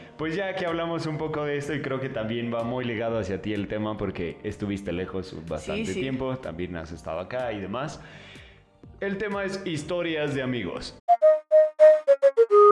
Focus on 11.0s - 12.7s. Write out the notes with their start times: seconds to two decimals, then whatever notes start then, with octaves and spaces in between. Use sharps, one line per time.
11.09 F5
11.22 D#5
11.52 D#5
11.80 D#5
12.08 C#5
12.23 C#5
12.37 A#4
12.51 G#4